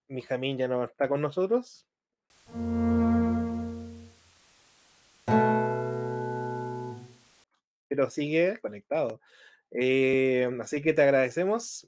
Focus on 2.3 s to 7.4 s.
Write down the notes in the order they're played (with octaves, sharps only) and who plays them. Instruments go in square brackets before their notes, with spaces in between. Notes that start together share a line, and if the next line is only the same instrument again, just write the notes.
[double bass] F2 A#3
[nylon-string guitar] B2 A3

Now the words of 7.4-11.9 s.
pero sigue conectado. Eh, así que te agradecemos,